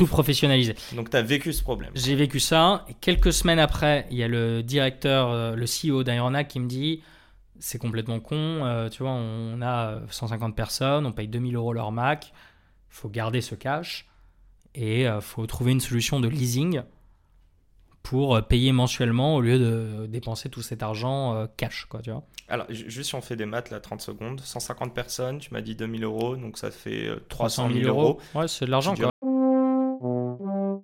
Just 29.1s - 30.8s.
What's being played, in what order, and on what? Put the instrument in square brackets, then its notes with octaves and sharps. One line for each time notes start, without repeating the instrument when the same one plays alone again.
[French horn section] C4
B2
G3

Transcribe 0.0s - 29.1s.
tout professionnalisé. Donc t'as vécu ce problème. J'ai vécu ça, et quelques semaines après, il y a le directeur, le CEO d'Aeronac qui me dit c'est complètement con, euh, tu vois, on a euh, 150 personnes, on paye 2000 euros leur Mac, faut garder ce cash, et il faut trouver une solution de leasing pour euh, payer mensuellement au lieu de dépenser tout cet argent euh, cash, quoi, tu vois. Alors, ju- juste si on fait des maths, là, 30 secondes. 150 personnes, tu m'as dit 2000 euros, donc ça fait euh, 300 000 euros. Ouais, c'est de l'argent, tu quoi.